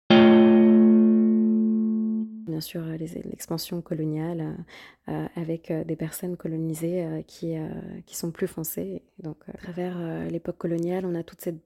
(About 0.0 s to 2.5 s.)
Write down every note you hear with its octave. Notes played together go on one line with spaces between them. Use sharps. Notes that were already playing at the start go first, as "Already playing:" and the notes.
A3 F4 C#5 D#5 G5